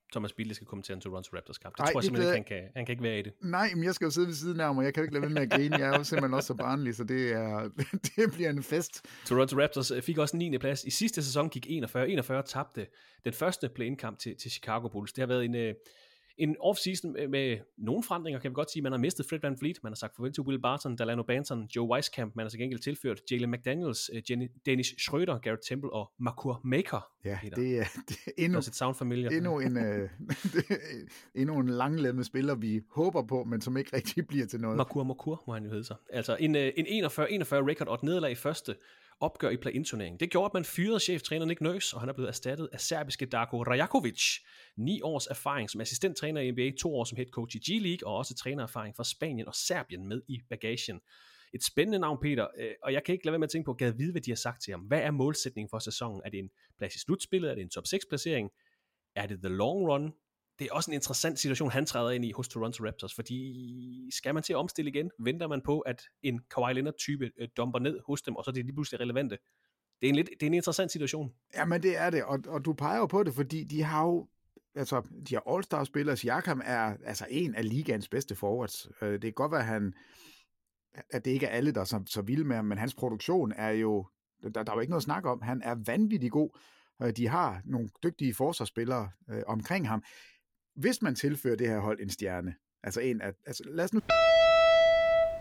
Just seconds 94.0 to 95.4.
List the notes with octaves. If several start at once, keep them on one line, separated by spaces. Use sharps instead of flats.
E5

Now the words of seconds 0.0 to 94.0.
Thomas Bilde skal kommentere en Toronto Raptors kamp. Det Ej, tror jeg simpelthen ikke, han kan, han kan ikke være i det. Nej, men jeg skal jo sidde ved siden af ham, og jeg kan ikke lade være med at grine. Jeg er jo simpelthen også så barnlig, så det, er, det bliver en fest. Toronto Raptors øh, fik også en 9. plads. I sidste sæson gik 41-41, tabte den første play-in-kamp til, til Chicago Bulls. Det har været en, øh, en off-season med, nogle forandringer, kan vi godt sige. Man har mistet Fred Van Fleet, man har sagt farvel til Will Barton, Delano Banton, Joe Weiskamp, man har til gengæld tilført Jalen McDaniels, øh, Jenny, Dennis Schröder, Garrett Temple og Makur Maker. Ja, Peter. det er, det er endnu, Does it sound familiar? endnu, en, øh, det er endnu en langlemmet spiller, vi håber på, men som ikke rigtig bliver til noget. Makur Makur må han jo hedde sig. Altså en, øh, en 41-41 record og et nederlag i første opgør i play-in-turneringen. Det gjorde, at man fyrede cheftræner Nick Nurse, og han er blevet erstattet af serbiske Darko Rajakovic. Ni års erfaring som assistenttræner i NBA, to år som head coach i G-League, og også trænererfaring fra Spanien og Serbien med i bagagen. Et spændende navn, Peter, øh, og jeg kan ikke lade være med at tænke på, at vide, hvad de har sagt til ham. Hvad er målsætningen for sæsonen? Er det en plads i slutspillet? Er det en top 6-placering? Er det the long run? Det er også en interessant situation, han træder ind i hos Toronto Raptors, fordi skal man til at omstille igen? Venter man på, at en Kawhi Leonard-type øh, dumper ned hos dem, og så er det lige pludselig relevante? Det er en, lidt, det er en interessant situation. Jamen det er det, og, og du peger jo på det, fordi de har jo altså, de har All-Star-spillere. Siakam er altså en af ligaens bedste forwards. Øh, det kan godt være, at, han, at det ikke er alle, der er så, så vilde med ham, men hans produktion er jo, der, der er jo ikke noget at snakke om. Han er vanvittig god. Øh, de har nogle dygtige forsvarsspillere øh, omkring ham. Hvis man tilfører det her hold en stjerne, altså en af, altså lad os nu